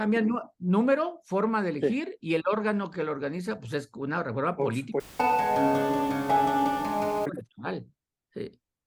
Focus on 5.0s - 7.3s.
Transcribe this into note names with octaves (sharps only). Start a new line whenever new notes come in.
B3 F#5 A5
G#3
C#3
D4
D4
C#3
D4 E5 G#5
D4
D4
G#3
G#3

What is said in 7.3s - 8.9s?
electoral. Sí.